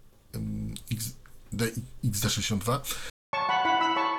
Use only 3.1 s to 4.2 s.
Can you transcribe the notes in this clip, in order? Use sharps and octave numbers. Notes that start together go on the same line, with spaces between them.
C#5 A5 C#6
F#5 B5
E4 F#5 B5
B5 E6
C#5 A5 C#6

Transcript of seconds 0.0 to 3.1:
ym, XD, XD62